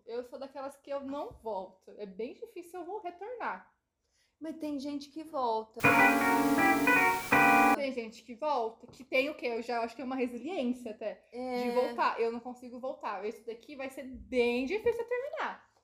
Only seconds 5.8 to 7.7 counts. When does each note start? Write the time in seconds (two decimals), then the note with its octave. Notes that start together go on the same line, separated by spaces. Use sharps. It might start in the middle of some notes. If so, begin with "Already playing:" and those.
5.84 D3 A#3 C#4 B4
5.92 A#4
5.99 G4 B4
6.21 F#4 A#4
6.58 E4 G4
6.87 B4
6.96 F#4 A#4
7.32 D3 A#3 C#4 G4 B4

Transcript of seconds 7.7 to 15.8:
Tem gente que volta, que tem o quê? Eu já acho que é uma resiliência até. É, De voltar. Eu não consigo voltar. Esse daqui vai ser bem difícil terminar.